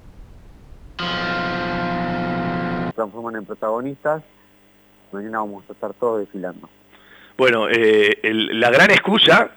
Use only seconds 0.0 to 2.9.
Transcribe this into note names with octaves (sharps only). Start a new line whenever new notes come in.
B1 F3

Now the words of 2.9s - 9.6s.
transforman en protagonistas, mañana vamos a estar todos desfilando. Bueno, eh, la gran excusa